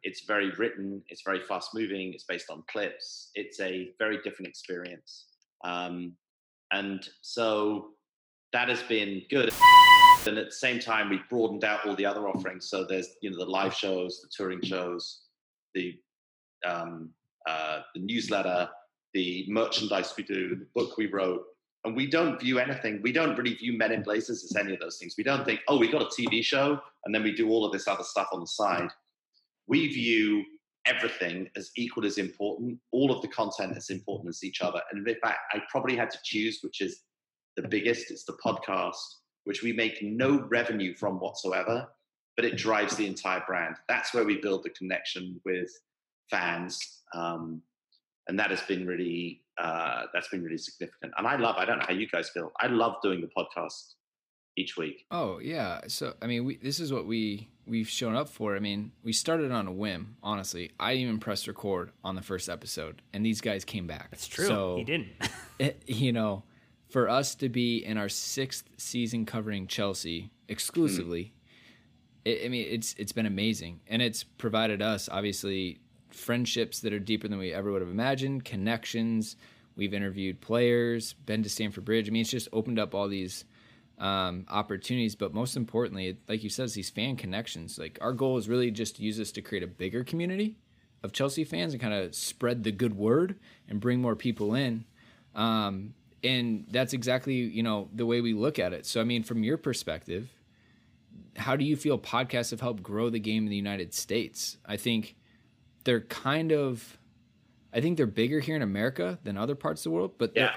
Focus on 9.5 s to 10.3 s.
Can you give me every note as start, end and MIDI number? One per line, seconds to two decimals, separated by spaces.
9.62 10.11 83